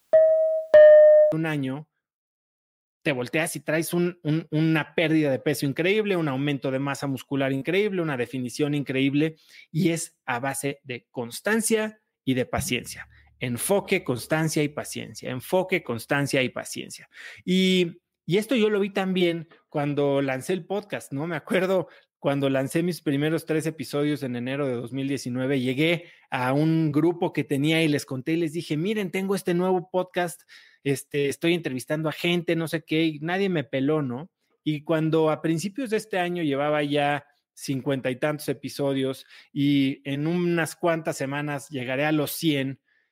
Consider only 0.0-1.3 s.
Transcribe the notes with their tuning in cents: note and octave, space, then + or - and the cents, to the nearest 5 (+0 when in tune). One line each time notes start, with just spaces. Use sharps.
D#5 +40
D#5 -40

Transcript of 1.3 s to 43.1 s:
un año, te volteas y traes una pérdida de peso increíble, un aumento de masa muscular increíble, una definición increíble y es a base de constancia y de paciencia. Enfoque, constancia y paciencia. Enfoque, constancia y paciencia. Y, y esto yo lo vi también cuando lancé el podcast, ¿no? Me acuerdo cuando lancé mis primeros tres episodios en enero de 2019, llegué a un grupo que tenía y les conté y les dije, miren, tengo este nuevo podcast, este, estoy entrevistando a gente, no sé qué, y nadie me peló, ¿no? Y cuando a principios de este año llevaba ya cincuenta y tantos episodios y en unas cuantas semanas llegaré a los 100,